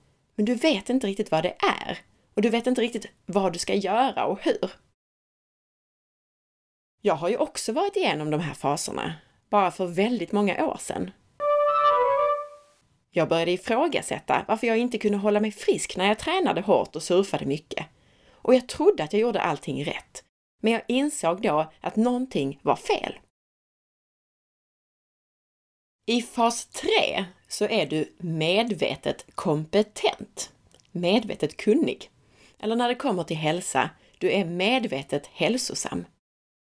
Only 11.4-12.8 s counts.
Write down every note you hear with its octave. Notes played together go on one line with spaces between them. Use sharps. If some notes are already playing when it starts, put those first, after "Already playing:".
Already playing: D5 D6
E6
D5 D6
B4 B5
C#5 C#6
D5 D6